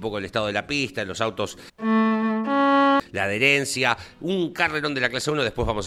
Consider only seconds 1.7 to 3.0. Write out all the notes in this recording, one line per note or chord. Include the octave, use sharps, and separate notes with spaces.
A3
C#4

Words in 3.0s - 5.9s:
la adherencia. Un carrerón de la clase 1. Después vamos